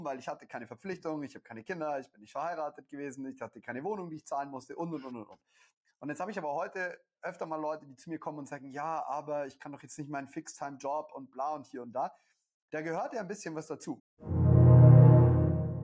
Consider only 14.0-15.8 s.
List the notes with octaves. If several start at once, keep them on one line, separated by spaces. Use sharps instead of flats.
F2 G#2 B2 D#3